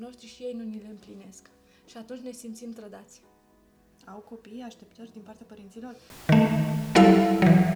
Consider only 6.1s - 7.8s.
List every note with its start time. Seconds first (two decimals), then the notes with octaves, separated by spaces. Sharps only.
6.29 D#3 A3
6.95 F#3 G3 E4 A4 F5
7.42 E3 F#3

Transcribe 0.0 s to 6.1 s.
noștri și ei nu ni le împlinesc. Și atunci ne simțim trădați au copii așteptări din partea părinților?